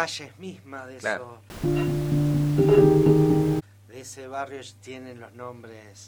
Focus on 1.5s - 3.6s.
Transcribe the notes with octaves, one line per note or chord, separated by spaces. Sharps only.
D3 F4
D3
D3
D3
D#3 G4
G#4
D#3 G4
D#3 G#4
D#3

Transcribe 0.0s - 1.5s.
Las calles mismas de, Claro.